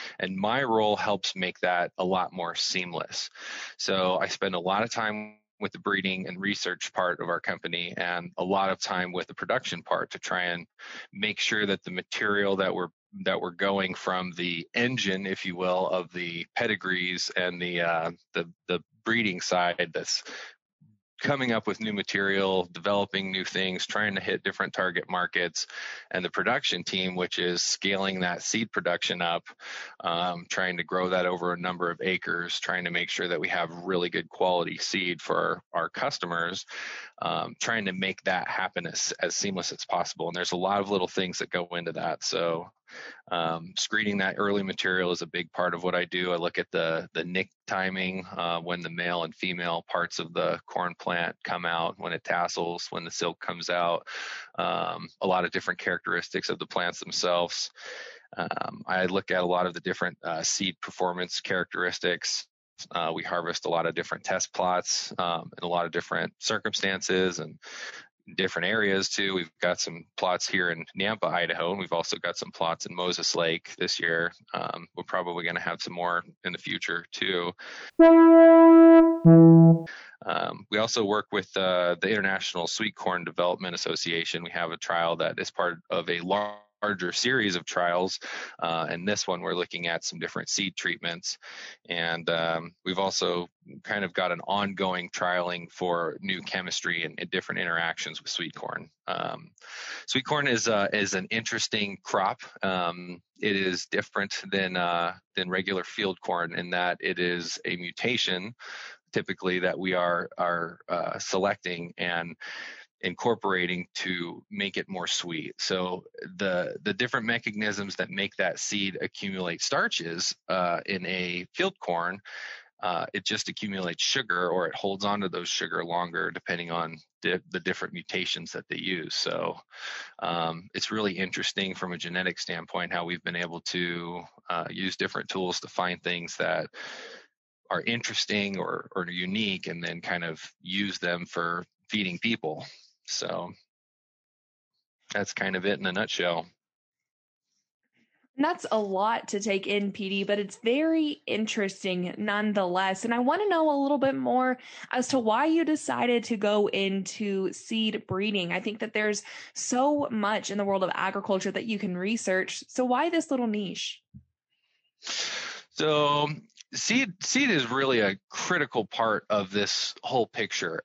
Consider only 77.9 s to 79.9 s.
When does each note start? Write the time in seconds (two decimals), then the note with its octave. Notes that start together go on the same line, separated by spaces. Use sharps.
77.99 E4
79.25 E3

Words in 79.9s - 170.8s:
Um, we also work with uh, the International Sweet Corn Development Association. We have a trial that is part of a large larger series of trials. Uh, and this one, we're looking at some different seed treatments. And um, we've also kind of got an ongoing trialing for new chemistry and, and different interactions with sweet corn. Um, sweet corn is uh, is an interesting crop. Um, it is different than uh, than regular field corn in that it is a mutation, typically that we are are uh, selecting and incorporating to make it more sweet. So the the different mechanisms that make that seed accumulate starches uh, in a field corn, uh, it just accumulates sugar or it holds onto those sugar longer depending on the, the different mutations that they use. So um, it's really interesting from a genetic standpoint how we've been able to uh, use different tools to find things that are interesting or, or unique and then kind of use them for feeding people. So that's kind of it in a nutshell. And that's a lot to take in, PD, but it's very interesting nonetheless. And I want to know a little bit more as to why you decided to go into seed breeding. I think that there's so much in the world of agriculture that you can research. So why this little niche? So seed seed is really a critical part of this whole picture.